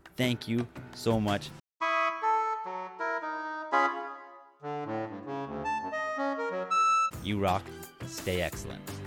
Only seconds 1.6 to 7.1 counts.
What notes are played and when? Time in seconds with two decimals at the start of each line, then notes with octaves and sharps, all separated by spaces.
1.81 E4 B5 C#6 D#6
2.22 A4
2.65 F#3
3.00 E4 A#4
3.22 D#4
3.72 C#4 F4 G#4 B5
4.62 D3
4.85 A2
5.09 G2
5.25 C#3
5.46 D2
5.64 A5
5.81 F#2
5.92 D#5
6.18 C#4
6.38 A#4
6.51 F#3
6.71 E6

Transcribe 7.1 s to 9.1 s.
You rock. Stay excellent.